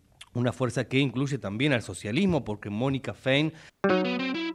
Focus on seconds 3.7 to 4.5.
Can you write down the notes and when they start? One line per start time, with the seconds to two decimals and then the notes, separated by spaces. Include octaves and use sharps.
3.84 G3
3.89 F#3 D#4
4.05 B3
4.19 C4
4.34 E4